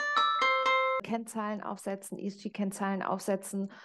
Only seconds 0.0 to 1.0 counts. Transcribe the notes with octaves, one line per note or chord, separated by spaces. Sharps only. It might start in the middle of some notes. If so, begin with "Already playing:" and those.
Already playing: D5
D6 E6
C5
C5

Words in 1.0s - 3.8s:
Kennzahlen aufsetzen, ESG-Kennzahlen aufsetzen